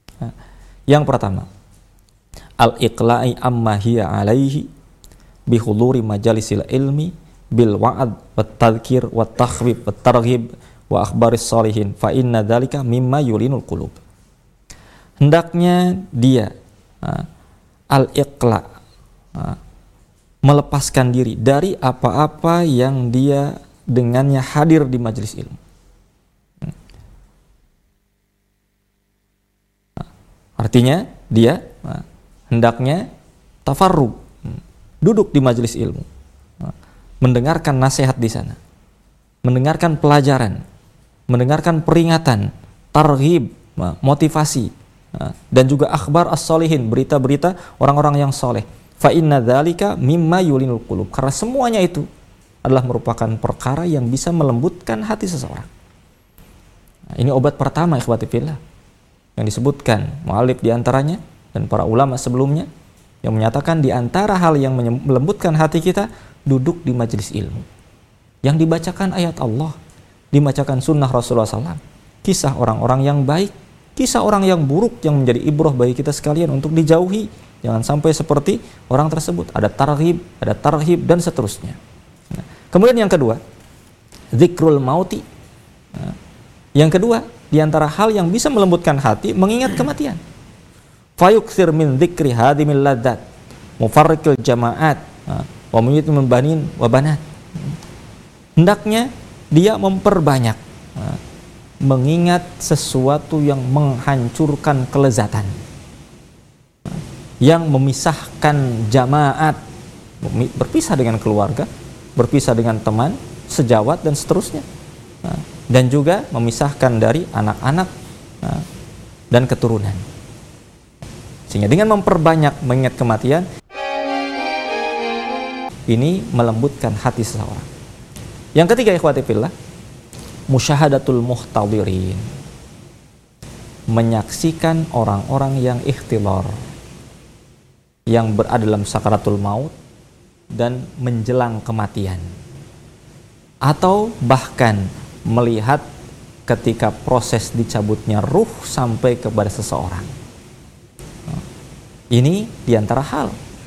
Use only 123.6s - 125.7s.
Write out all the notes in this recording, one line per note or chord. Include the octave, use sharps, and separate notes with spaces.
C#4 G4 D#5
C#4 G4 F5
C4 D#4 G4 G5
A#3 D#4 G#4 G#5
A#3 F4 G#4 G5
C4 F4 G#4 G5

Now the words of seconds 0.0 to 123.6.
Yang pertama, al-iqla'i amma hiya alaihi bihuluri majalisil ilmi bil wa'ad wat tadhkir wat takhwib wat targhib wa akhbaris salihin fa inna dzalika mimma yulinul qulub. Hendaknya dia al-iqla melepaskan diri dari apa-apa yang dia dengannya hadir di majelis ilmu. Artinya dia hendaknya tafarrug, duduk di majelis ilmu, mendengarkan nasihat di sana, mendengarkan pelajaran, mendengarkan peringatan, targhib, motivasi, dan juga akhbar as-solihin, berita-berita orang-orang yang soleh Fa inna dzalika mimma yulinul qulub. Karena semuanya itu adalah merupakan perkara yang bisa melembutkan hati seseorang. Nah, ini obat pertama ikhwati fillah yang disebutkan mu'alif di antaranya dan para ulama sebelumnya yang menyatakan di antara hal yang melembutkan hati kita duduk di majelis ilmu. Yang dibacakan ayat Allah, dibacakan sunnah Rasulullah SAW, kisah orang-orang yang baik, kisah orang yang buruk yang menjadi ibrah bagi kita sekalian untuk dijauhi Jangan sampai seperti orang tersebut. Ada tarhib, ada tarhib, dan seterusnya. Nah, kemudian yang kedua, zikrul mauti. Nah, yang kedua, di antara hal yang bisa melembutkan hati, mengingat kematian. Fayuksir min zikri hadimil ladat, mufarrikil jamaat, nah, wa min banin wa. Hendaknya dia memperbanyak nah, mengingat sesuatu yang menghancurkan kelezatan yang memisahkan jamaat berpisah dengan keluarga berpisah dengan teman sejawat dan seterusnya. Nah, dan juga memisahkan dari anak-anak nah, dan keturunan. Sehingga dengan memperbanyak mengingat kematian